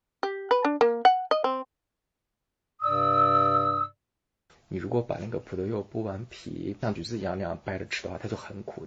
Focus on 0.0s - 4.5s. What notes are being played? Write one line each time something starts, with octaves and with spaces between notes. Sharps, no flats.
G4
B4
D4
A#3
F#5
D#5
C4
G2 C3 D5 D#6 E6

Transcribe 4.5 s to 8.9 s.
你如果把那个葡萄柚剥完皮，像橘子一样那样掰着吃的话，它就很苦。